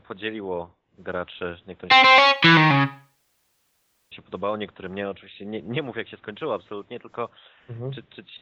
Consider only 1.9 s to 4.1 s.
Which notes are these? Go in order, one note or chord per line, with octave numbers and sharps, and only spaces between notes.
C4
C4
C#4
E3
D#3
C#3